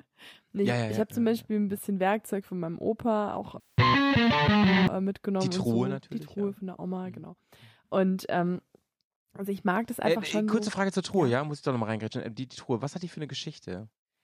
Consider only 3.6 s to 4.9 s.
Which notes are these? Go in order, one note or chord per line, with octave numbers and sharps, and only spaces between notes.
B2 C6
C#4
A#3
A4 D5
G#3
F#3 G3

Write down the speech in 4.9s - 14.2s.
äh, mitgenommen. Die Truhe so, natürlich. Die Truhe von der Oma, mhm. genau. Und ähm, also ich mag das einfach äh, schon. Kurze so, Frage zur Truhe, ja. muss ich doch nochmal reingrätschen. Äh, die, die Truhe, was hat die für eine Geschichte?